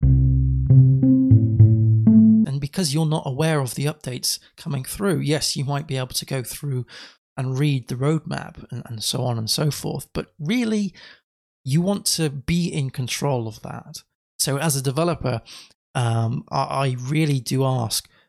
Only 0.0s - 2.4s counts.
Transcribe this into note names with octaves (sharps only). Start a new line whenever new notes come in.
C2
C3
C4
A2
A2
A3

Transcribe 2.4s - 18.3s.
And because you're not aware of the updates coming through, yes, you might be able to go through and read the roadmap and, and so on and so forth. But really, you want to be in control of that. So as a developer, um, I, I really do ask